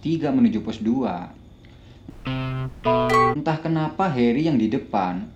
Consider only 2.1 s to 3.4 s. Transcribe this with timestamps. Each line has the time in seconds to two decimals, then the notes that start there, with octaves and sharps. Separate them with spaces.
2.27 C3
2.85 B2 A4 E5 B5
3.10 G4 A4 C#6 B6